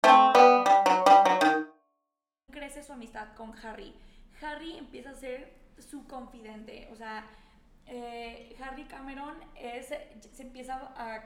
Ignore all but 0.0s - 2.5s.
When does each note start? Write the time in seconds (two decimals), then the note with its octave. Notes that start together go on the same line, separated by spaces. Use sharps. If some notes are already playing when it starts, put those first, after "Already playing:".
0.04 A3 C4
0.35 G3 B3
0.66 G3
0.86 F#3
1.06 G3
1.25 F#3
1.41 D#3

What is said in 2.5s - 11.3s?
crece su amistad con Harry. Harry empieza a ser su confidente, o sea, eh, Harry Cameron es, se empieza a